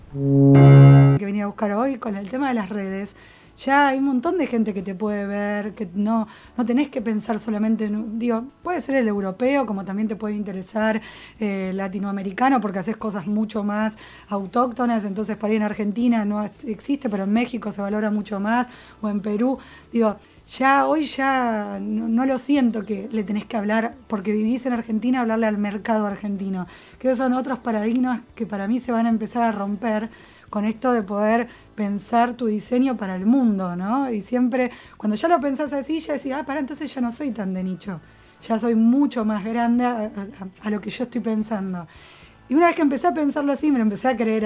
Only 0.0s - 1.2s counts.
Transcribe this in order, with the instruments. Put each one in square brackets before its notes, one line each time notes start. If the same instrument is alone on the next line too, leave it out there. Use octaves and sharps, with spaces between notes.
[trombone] C#3
[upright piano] C#2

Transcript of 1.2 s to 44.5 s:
que venir a buscar hoy, con el tema de las redes, ya hay un montón de gente que te puede ver, que no, no tenés que pensar solamente en, un- digo, puede ser el europeo, como también te puede interesar eh, latinoamericano, porque haces cosas mucho más autóctonas, entonces para ir en Argentina no existe, pero en México se valora mucho más, o en Perú, digo, ya hoy ya no, lo siento que le tenés que hablar, porque vivís en Argentina, hablarle al mercado argentino. Creo que son otros paradigmas que para mí se van a empezar a romper con esto de poder pensar tu diseño para el mundo, ¿no? Y siempre, cuando ya lo pensás así, ya decís, ah, para, entonces ya no soy tan de nicho. Ya soy mucho más grande a, lo que yo estoy pensando. Y una vez que empecé a pensarlo así, me lo empecé a creer